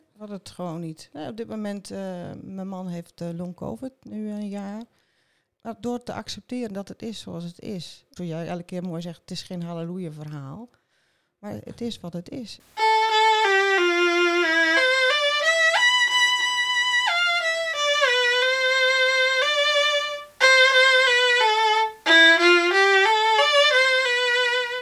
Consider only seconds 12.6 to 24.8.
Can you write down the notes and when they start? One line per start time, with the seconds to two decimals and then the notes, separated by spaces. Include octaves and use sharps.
12.78 A4
13.11 A4
13.44 G4
13.78 F4
14.44 E4
14.76 C5
15.10 D5
15.43 E5
15.76 B5
16.09 B5
16.43 B5
17.09 F5
17.42 E5
17.75 D5
18.08 B4
18.42 C5
19.42 D5
20.40 C5
20.73 C5
21.07 B4
21.40 A4
22.06 E4
22.40 F4
22.73 G4
23.05 A4
23.39 D5
23.73 C5
24.05 B4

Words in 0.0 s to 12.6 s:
wat het gewoon niet. Nee, op dit moment, eh, mijn man heeft uh, long covid, nu een jaar. Maar door te accepteren dat het is zoals het is. Zoals jij elke keer mooi zegt, het is geen halleluja verhaal. Maar het is wat het is.